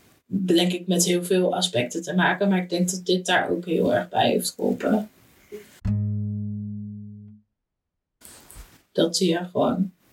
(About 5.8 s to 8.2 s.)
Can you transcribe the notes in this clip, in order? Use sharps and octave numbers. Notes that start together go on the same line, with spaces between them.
G#2 G#3